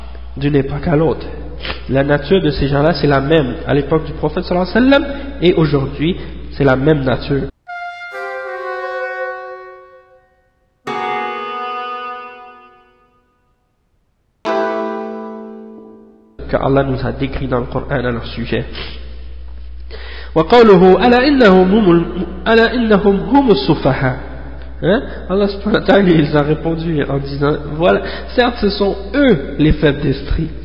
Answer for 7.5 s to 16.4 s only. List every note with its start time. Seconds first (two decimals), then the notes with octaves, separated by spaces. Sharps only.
7.69 F5
8.13 G4 C5
8.47 F#4
10.87 A#3 B3 F#4 G#4
14.45 A3 E4 G4 B4